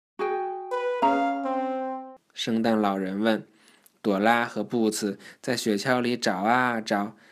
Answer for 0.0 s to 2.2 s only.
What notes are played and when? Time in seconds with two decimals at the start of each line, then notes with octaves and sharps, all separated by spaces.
0.19 F#4 G#4 G5
0.71 B4
1.02 C#4 G#4 F5 A#5
1.45 C4